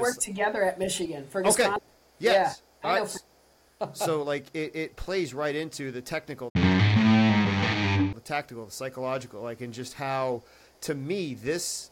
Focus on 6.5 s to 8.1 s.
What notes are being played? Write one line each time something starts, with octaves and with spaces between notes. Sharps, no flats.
F2
F#2
G#2
A2
G#2
G2
A2
G#2
G2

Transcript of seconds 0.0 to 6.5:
worked together at Michigan. Fergus Okay. Con- Yes. Yeah, I know. So like it, it plays right into the technical,